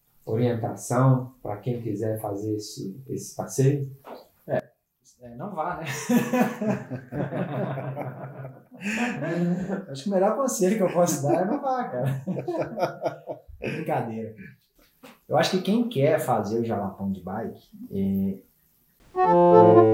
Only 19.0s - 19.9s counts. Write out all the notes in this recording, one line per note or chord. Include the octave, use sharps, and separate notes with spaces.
F#4
F3 A4
A2 A4
F4